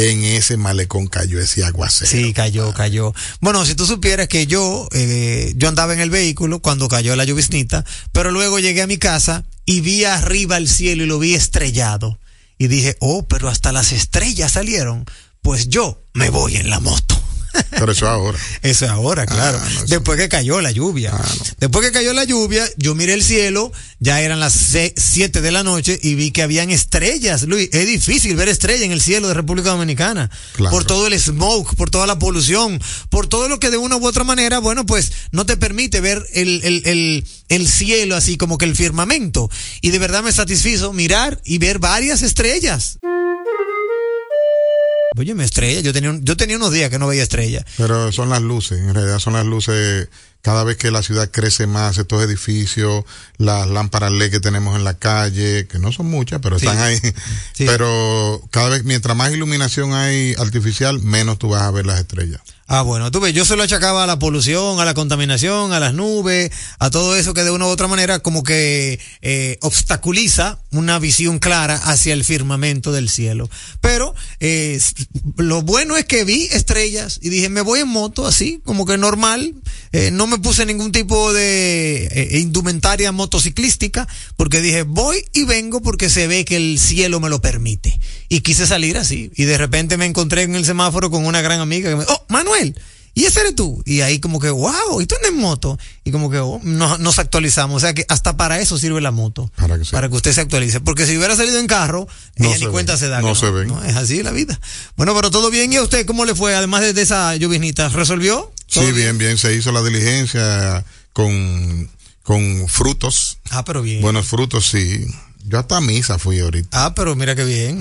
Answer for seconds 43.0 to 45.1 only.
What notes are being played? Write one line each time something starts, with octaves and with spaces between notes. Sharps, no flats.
F4
A#4
G#4
G4
G#4
A#4
D5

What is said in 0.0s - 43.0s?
En ese malecón cayó ese aguacero. Sí, cayó, cayó. Bueno, si tú supieras que yo, eh, yo andaba en el vehículo cuando cayó la lloviznita, pero luego llegué a mi casa y vi arriba el cielo y lo vi estrellado. Y dije, oh, pero hasta las estrellas salieron. Pues yo me voy en la moto. Pero eso ahora. Eso es ahora, claro. no, eso- Después que cayó la lluvia. Ah, no. Después que cayó la lluvia, yo miré el cielo, ya eran las 7 de la noche y vi que habían estrellas. Luis, es difícil ver estrellas en el cielo de República Dominicana. Claro. Por todo el smoke, por toda la polución, por todo lo que de una u otra manera, bueno, pues no te permite ver el, el, el, el cielo así como que el firmamento. Y de verdad me satisfizo mirar y ver varias estrellas.